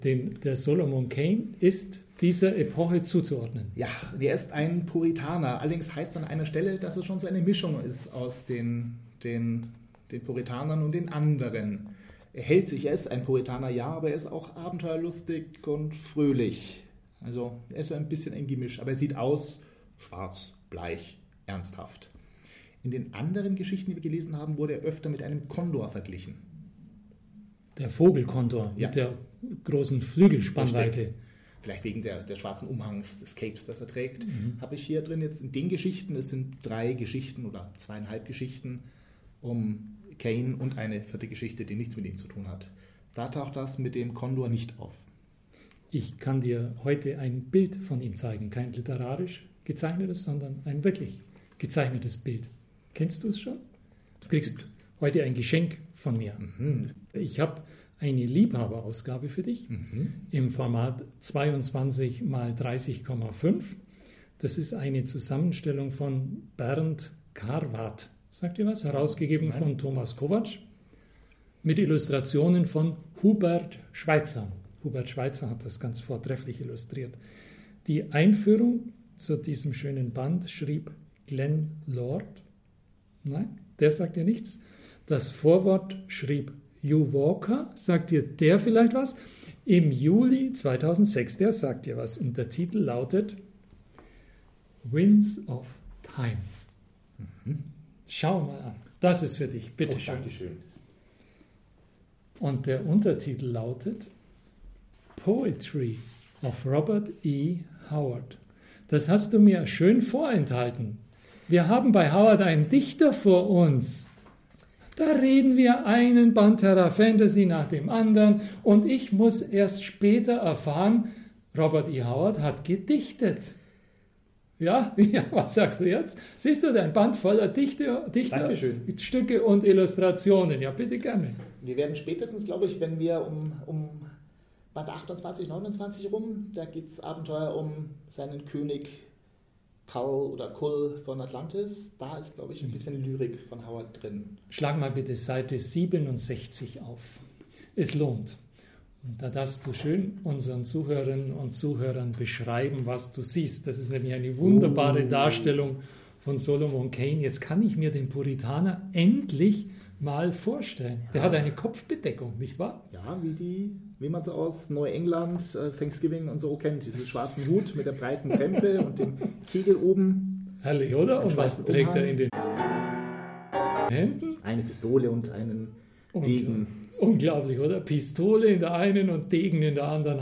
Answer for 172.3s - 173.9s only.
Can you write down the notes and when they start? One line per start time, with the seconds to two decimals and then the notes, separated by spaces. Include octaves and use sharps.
172.33 G#2 D#3 A3
172.56 C2 B2 F3 F#4 A5
173.53 C2 G2 G4 C#5 A#5
173.75 G2 G#4 A#4 D#5 F6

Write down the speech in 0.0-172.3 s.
den, der Solomon Kane ist dieser Epoche zuzuordnen. Ja, er ist ein Puritaner. Allerdings heißt an einer Stelle, dass es schon so eine Mischung ist aus den, den, den Puritanern und den anderen. Er hält sich, er ist ein Puritaner, ja, aber er ist auch abenteuerlustig und fröhlich. Also er ist so ein bisschen ein Gemisch, aber er sieht aus schwarz, bleich, ernsthaft. In den anderen Geschichten, die wir gelesen haben, wurde er öfter mit einem Kondor verglichen. Der Vogelkondor ja. mit der großen Flügelspannweite. Richtig. Vielleicht wegen der, der schwarzen Umhangs des Capes, das er trägt, mhm. habe ich hier drin jetzt in den Geschichten, es sind drei Geschichten oder zweieinhalb Geschichten um Kane und eine vierte Geschichte, die nichts mit ihm zu tun hat. Da taucht das mit dem Kondor nicht auf. Ich kann dir heute ein Bild von ihm zeigen, kein literarisch gezeichnetes, sondern ein wirklich gezeichnetes Bild. Kennst du es schon? Du kriegst heute ein Geschenk von mir. Mhm. Ich habe eine Liebhaberausgabe für dich mhm. im Format 22 mal 30,5. Das ist eine Zusammenstellung von Bernd Karwat. Sagt ihr was? Herausgegeben Nein. von Thomas Kovac mit Illustrationen von Hubert Schweitzer. Hubert Schweitzer hat das ganz vortrefflich illustriert. Die Einführung zu diesem schönen Band schrieb Glenn Lord. Nein, der sagt dir nichts. Das Vorwort schrieb Hugh Walker. Sagt dir der vielleicht was? Im Juli 2006, der sagt dir was. Und der Titel lautet Winds of Time. Mhm. Schau mal an. Das ist für dich. Bitte oh, schön. Dankeschön. Und der Untertitel lautet Poetry of Robert E. Howard. Das hast du mir schön vorenthalten. Wir haben bei Howard einen Dichter vor uns. Da reden wir einen Banterra Fantasy nach dem anderen und ich muss erst später erfahren, Robert E. Howard hat gedichtet. Ja, ja, was sagst du jetzt? Siehst du dein Band voller Dichter, Dichter Stücke und Illustrationen? Ja, bitte gerne. Wir werden spätestens, glaube ich, wenn wir um, um Band 28, 29 rum. Da geht es Abenteuer um seinen König Kull oder Kull von Atlantis. Da ist, glaube ich, ein bisschen Lyrik von Howard drin. Schlag mal bitte Seite 67 auf. Es lohnt. Und da darfst du schön unseren Zuhörerinnen und Zuhörern beschreiben, was du siehst. Das ist nämlich eine wunderbare oh. Darstellung von Solomon Kane. Jetzt kann ich mir den Puritaner endlich mal vorstellen. Der hat eine Kopfbedeckung, nicht wahr? Ja, wie die, wie man so aus Neuengland, äh, Thanksgiving und so kennt. Diesen schwarzen Hut mit der breiten Krempe und dem Kegel oben. Herrlich, oder? Und was trägt Umhang. er in den